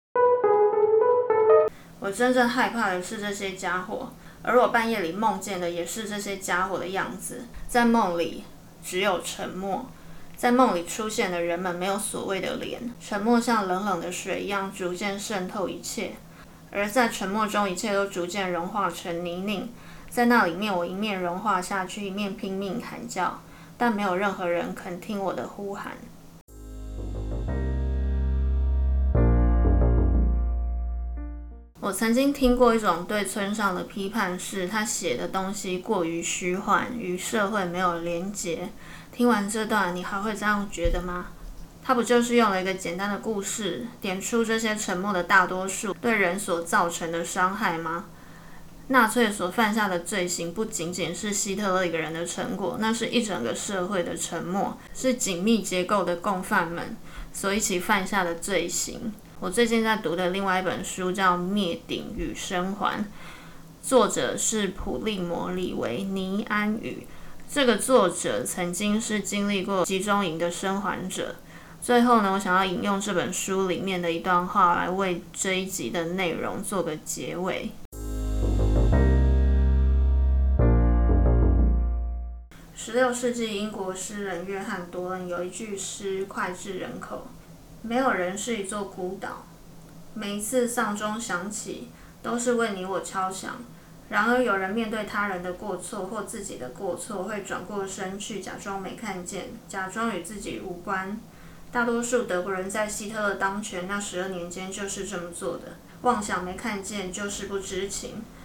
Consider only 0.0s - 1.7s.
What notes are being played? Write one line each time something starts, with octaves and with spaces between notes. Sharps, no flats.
B4
G#4
A4
B4
A4
D#5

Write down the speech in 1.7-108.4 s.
我真正害怕的是这些家伙，而我半夜里梦见的也是这些家伙的样子。在梦里只有沉默，在梦里出现的人们没有所谓的脸，沉默像冷冷的水一样逐渐渗透一切，而在沉默中一切都逐渐融化成泥泞。在那里面，我一面融化下去，一面拼命喊叫，但没有任何人肯听我的呼喊。我曾经听过一种对村上的批判，是他写的东西过于虚幻，与社会没有连结。听完这段，你还会这样觉得吗？他不就是用了一个简单的故事，点出这些沉默的大多数对人所造成的伤害吗？纳粹所犯下的罪行不仅仅是希特勒一个人的成果，那是一整个社会的沉默，是紧密结构的共犯们所一起犯下的罪行。我最近在读的另外一本书叫《灭顶与生还》，作者是普利摩·里维尼安宇。这个作者曾经是经历过集中营的生还者。最后呢，我想要引用这本书里面的一段话来为这一集的内容做个结尾。十六世纪英国诗人约翰·多恩有一句诗脍炙人口：“没有人是一座孤岛，每一次丧钟响起，都是为你我敲响。然而，有人面对他人的过错或自己的过错，会转过身去，假装没看见，假装与自己无关。大多数德国人在希特勒当权那十二年间就是这么做的，妄想没看见就是不知情。”